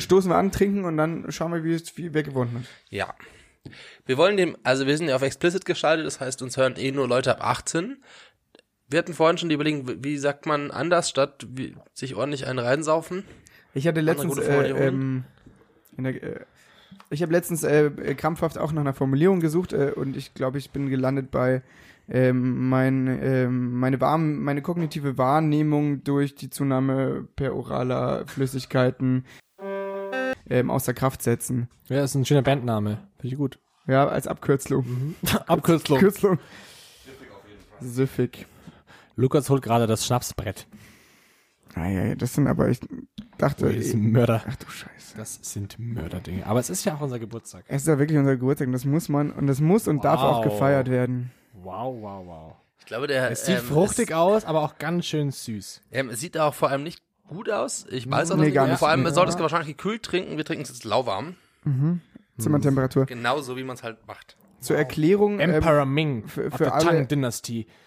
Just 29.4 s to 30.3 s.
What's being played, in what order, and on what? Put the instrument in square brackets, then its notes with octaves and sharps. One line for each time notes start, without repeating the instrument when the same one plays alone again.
[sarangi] G3
[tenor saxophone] C4